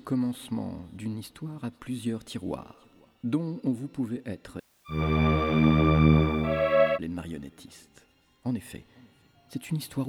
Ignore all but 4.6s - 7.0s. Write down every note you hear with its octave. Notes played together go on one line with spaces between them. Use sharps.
D#2 D6
C#5 E5